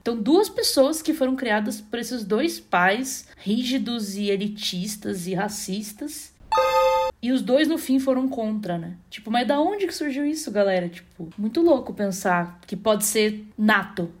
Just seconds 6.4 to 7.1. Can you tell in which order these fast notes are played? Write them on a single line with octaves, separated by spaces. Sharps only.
A5 D#6 C5